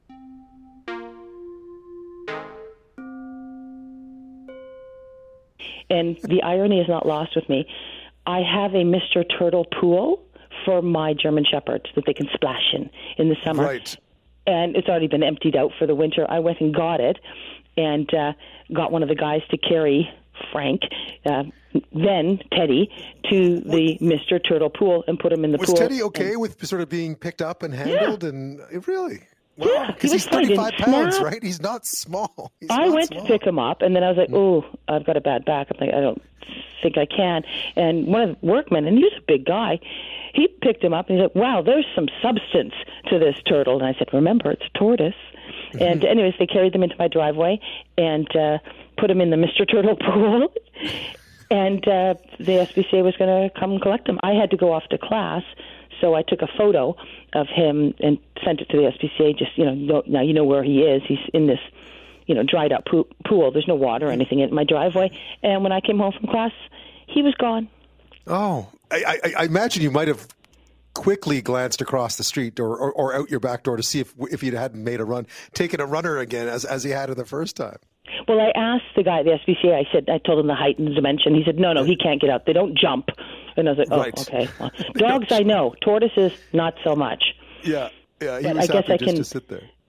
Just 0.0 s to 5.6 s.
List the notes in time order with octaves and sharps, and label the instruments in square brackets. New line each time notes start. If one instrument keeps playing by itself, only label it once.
[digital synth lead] C4
[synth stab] A#3 [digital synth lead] F4
[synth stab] C3 D#3 G#3 [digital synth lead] A4
[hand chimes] C4
C5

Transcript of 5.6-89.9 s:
And the irony is not lost with me. I have a Mr. Turtle pool for my German shepherds that they can splash in in the summer. Right. And it's already been emptied out for the winter. I went and got it, and uh, got one of the guys to carry Frank, uh, then Teddy, to the Mr. Turtle pool and put him in the Was pool. Teddy okay And- with sort of being picked up and handled? And really? Wow. Yeah, he Because was he's fine. 35 pounds, right? He's not small. He's I not went small. to pick him up, and then I was like, "Oh, I've got a bad back." I'm like, "I don't think I can." And one of the workmen, and he was a big guy, he picked him up and he said, "Wow, there's some substance to this turtle." And I said, "Remember, it's a tortoise." And anyways, they carried them into my driveway and uh, put him in the Mr. Turtle pool. and uh, the SPCA was going to come collect him. I had to go off to class, so I took a photo of him and sent it to the SPCA. Just you know, now you know where he is. He's in this, you know, dried up poo- pool. There's no water or anything in my driveway. And when I came home from class, he was gone. Oh, I, I, I imagine you might have quickly glanced across the street or, or, or out your back door to see if if he hadn't made a run, taken a runner again as as he had it the first time. Well, I asked the guy at the SPCA. I said, I told him the height and the dimension. He said, No, no, he can't get out. They don't jump. And I was like, Oh, Right. okay. Well, dogs, I know. Tortoises, not so much. Yeah, yeah. He But was I guess happy I just can- to sit there.